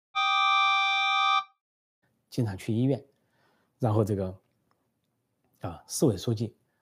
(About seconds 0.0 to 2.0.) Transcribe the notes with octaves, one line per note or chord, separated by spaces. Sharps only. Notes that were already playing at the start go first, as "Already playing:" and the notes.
G5 D6 D#6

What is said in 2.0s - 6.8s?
经常去医院。然后这个啊，市委书记